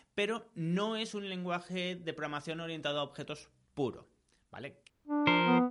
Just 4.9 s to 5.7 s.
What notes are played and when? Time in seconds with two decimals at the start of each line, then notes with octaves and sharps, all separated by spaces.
5.08 D4
5.27 F3 A#4 C5
5.45 B3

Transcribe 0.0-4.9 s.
pero no es un lenguaje de programación orientado a objetos puro, ¿vale?